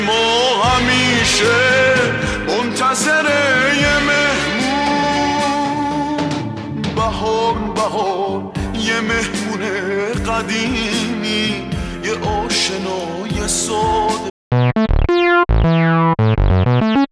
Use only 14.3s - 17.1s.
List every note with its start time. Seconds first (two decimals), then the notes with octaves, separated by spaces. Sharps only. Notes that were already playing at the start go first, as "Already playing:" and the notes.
14.52 B2
14.76 A3
14.89 D1
15.09 F4
15.49 A1
15.64 E3
16.19 A2
16.38 G1
16.50 F#2
16.66 B2
16.81 A3
16.95 C#4